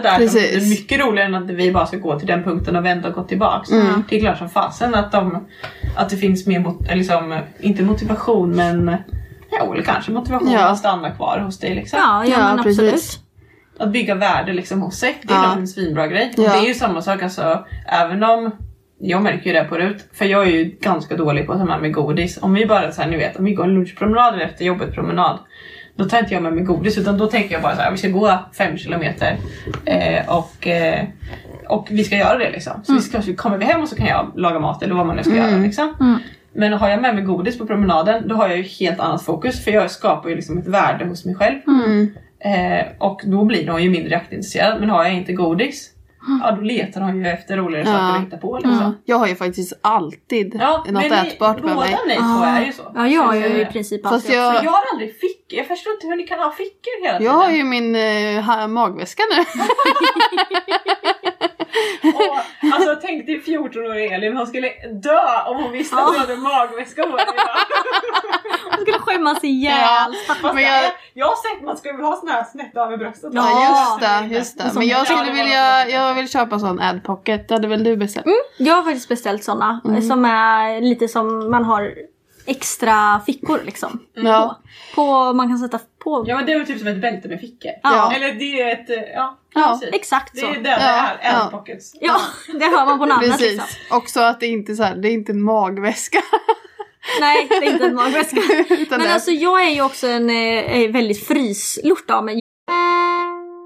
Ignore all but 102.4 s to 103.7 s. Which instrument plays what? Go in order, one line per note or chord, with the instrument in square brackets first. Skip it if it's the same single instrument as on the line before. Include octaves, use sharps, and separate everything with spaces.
[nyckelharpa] F4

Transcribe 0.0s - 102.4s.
där? Precis. Som är mycket roligare än att vi bara ska gå till den punkten och vända och gå tillbaks. Mm. Det är klart som fasen att, de, att det finns mer, mot, liksom, inte motivation men Ja, eller kanske motivation Ja. att stanna kvar hos dig liksom. Ja, ja, Ja, men precis. absolut. Att bygga värde liksom hos sig. Det är Ja. en svinbra grej. Och Ja. det är ju samma sak alltså, även om jag märker ju det på RUT, för jag är ju ganska dålig på att ta med mig godis. Om vi bara så här, ni vet, om vi går en lunchpromenad eller efter jobbet promenad. Då tar inte jag med mig godis utan då tänker jag bara så här, vi ska gå fem kilometer eh, och, eh, och vi ska göra det liksom. Så vi ska, så kommer vi hem och så kan jag laga mat eller vad man nu ska göra liksom. Men har jag med mig godis på promenaden då har jag ju helt annat fokus för jag skapar ju liksom ett värde hos mig själv. Mm. Eh, och då blir hon ju mindre jaktintresserad. Men har jag inte godis, ja då letar hon ju efter roligare Ja. saker att hitta på. Liksom. Jag har ju faktiskt alltid Ja, något men ätbart med båda mig. ni två är ju så. Ja, jag har ju Så- i princip Fast alltid jag- också. Jag har aldrig fickor. Jag förstår inte hur ni kan ha fickor hela tiden. Jag har ju min ha- magväska nu. Och, alltså tänk dig 14-åriga Elin, hon skulle dö om hon visste att hon hade magväska på idag. Jag skulle skämmas ihjäl. Ja. Men jag- jag har sett man väl ha sån här snett över bröstet. Ja, just det, just det. Men jag Ja, skulle vilja, jag vill köpa sån adpocket. Det hade väl du beställt? Jag har faktiskt beställt såna som är lite som man har extra fickor liksom. Ja. På, man kan sätta på. Ja men det är väl typ som ett bälte med fickor. Ja. Eller det är ett, eh, ja, Ja, precis. Exakt Det så. är det det Ja, är, ja. ja. pockets. Ja, det hör man på namnet Precis. liksom. Också att det inte är så här, det är inte en magväska. Nej, det är inte en magväska. Men det- alltså jag är ju också en eh, väldigt fryslort av mig.